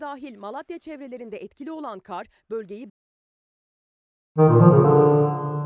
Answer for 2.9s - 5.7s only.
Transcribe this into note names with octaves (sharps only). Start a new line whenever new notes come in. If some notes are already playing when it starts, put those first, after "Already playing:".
D#3
A#2
F3
C#3
D3